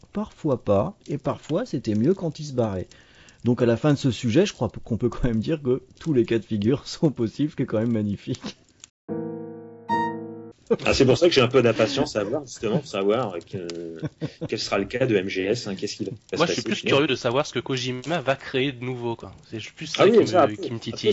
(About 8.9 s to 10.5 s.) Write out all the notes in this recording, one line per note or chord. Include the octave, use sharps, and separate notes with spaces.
A2 E3 A#3
A2 E3 A#3 A#5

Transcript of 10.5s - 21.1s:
Ah, c'est pour ça que j'ai un peu d'impatience à voir, justement, pour savoir que, quel sera le cas de MGS, hein, qu'est-ce qu'il Moi, je suis plus curieux de savoir ce que Kojima va créer de nouveau, quoi. C'est plus ça, ah qui, me, qui, me, titille.